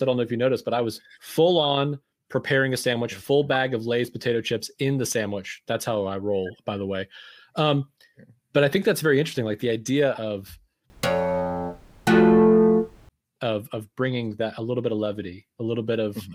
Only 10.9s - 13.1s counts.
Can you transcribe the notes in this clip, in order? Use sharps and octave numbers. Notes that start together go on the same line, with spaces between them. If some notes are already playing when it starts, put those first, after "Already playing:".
F2 C#5
F3 A3 F#4